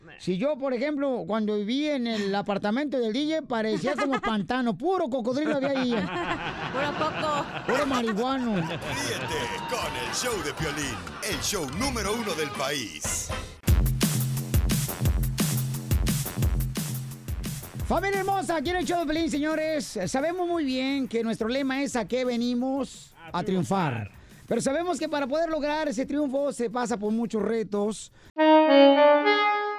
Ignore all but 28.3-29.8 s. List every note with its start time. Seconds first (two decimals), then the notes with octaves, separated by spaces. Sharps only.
28.39 D#4
28.68 C#4
28.96 D4
29.23 G#4